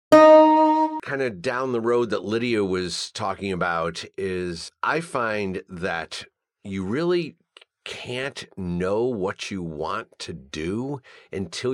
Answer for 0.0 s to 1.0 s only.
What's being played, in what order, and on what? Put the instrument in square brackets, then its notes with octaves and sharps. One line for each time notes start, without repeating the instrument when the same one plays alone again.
[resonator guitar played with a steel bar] D#4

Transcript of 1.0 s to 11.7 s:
kind of down the road that Lydia was talking about is I find that you really can't know what you want to do until